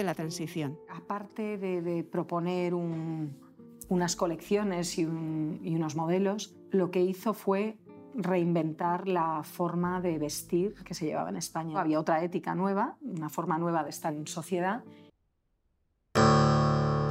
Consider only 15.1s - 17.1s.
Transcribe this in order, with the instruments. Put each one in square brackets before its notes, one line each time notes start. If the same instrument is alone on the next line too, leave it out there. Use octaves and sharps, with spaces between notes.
[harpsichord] D2 A2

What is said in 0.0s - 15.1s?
la transición. Aparte de, proponer unas colecciones y, y unos modelos, lo que hizo fue reinventar la forma de vestir que se llevaba en España. Había otra ética nueva, una forma nueva de estar en sociedad